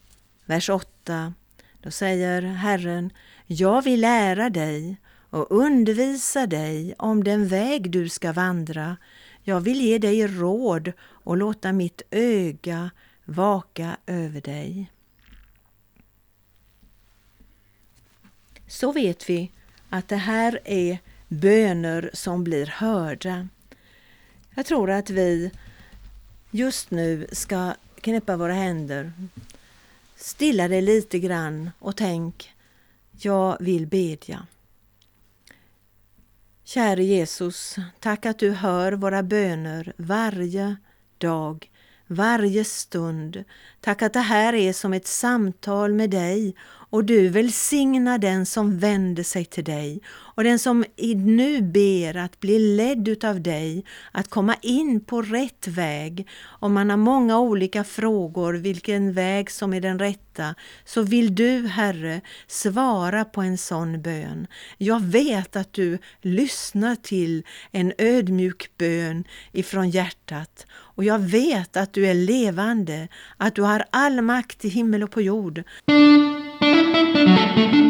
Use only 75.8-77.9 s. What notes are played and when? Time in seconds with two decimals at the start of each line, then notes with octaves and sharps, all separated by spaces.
75.89 D4
76.62 D4
76.73 E4
76.94 E4
77.15 D4
77.26 F#3
77.36 A3
77.57 A3
77.73 D4